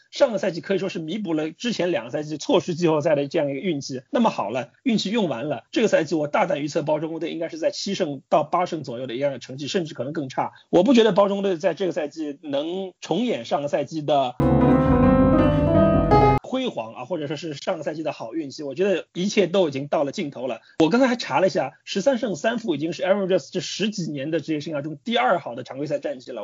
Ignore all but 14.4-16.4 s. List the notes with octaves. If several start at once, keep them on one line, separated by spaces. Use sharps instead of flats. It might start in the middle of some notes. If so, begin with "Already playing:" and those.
Already playing: D2 C#3 E3 B3 C4
A3
B3
D#3 C4
G1
B3
G2 C4
G1
D#4
D#3 D4
G1
E4
G2 D#4
G1
C3 G#4
G#4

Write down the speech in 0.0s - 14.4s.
上个赛季可以说是弥补了之前两个赛季错失季后赛的这样一个运气。那么好了，运气用完了，这个赛季我大胆预测包包装工队应该是在七胜到八胜左右的一样的成绩，甚至可能更差。我不觉得包装工队在这个赛季能重演上个赛季的。